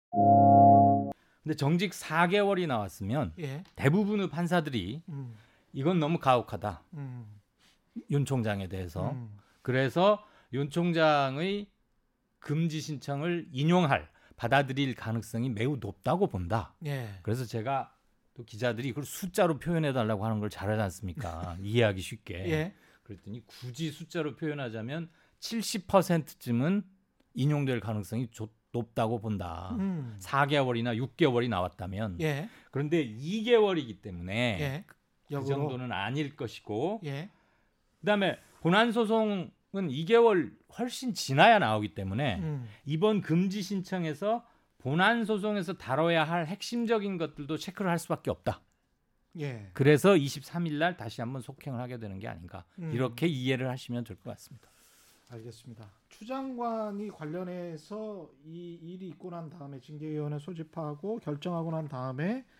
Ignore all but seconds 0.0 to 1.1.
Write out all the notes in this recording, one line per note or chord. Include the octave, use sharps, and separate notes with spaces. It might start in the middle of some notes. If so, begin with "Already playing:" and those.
C#2 G#2 C#4 F5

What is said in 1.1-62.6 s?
근데 정직 4개월이 나왔으면 예. 대부분의 판사들이 음. 이건 너무 가혹하다. 음. 윤 총장에 대해서. 음. 그래서 윤 총장의 금지 신청을 인용할 받아들일 가능성이 매우 높다고 본다. 예. 그래서 제가 또 기자들이 그걸 숫자로 표현해 달라고 하는 걸 잘하지 않습니까? 이해하기 쉽게. 예. 그랬더니 굳이 숫자로 표현하자면 70%쯤은 인용될 가능성이 좋- 높다고 본다. 음. 4개월이나 6개월이 나왔다면 예. 그런데 2개월이기 때문에 예. 그. 정도는 아닐 것이고 예. 그다음에 본안 소송은 2개월 훨씬 지나야 나오기 때문에 음. 이번 금지 신청에서 본안 소송에서 다뤄야 할 핵심적인 것들도 체크를 할 수밖에 없다. 예. 그래서 23일 날 다시 한번 속행을 하게 되는 게 아닌가. 음. 이렇게 이해를 하시면 될 것 같습니다. 알겠습니다. 추 장관이 관련해서 이 일이 있고 난 다음에 징계위원회 소집하고 결정하고 난 다음에